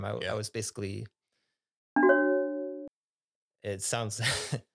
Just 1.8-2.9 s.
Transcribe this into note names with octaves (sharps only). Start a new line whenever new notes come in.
D4
F#4
C#5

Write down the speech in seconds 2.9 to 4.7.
it sounds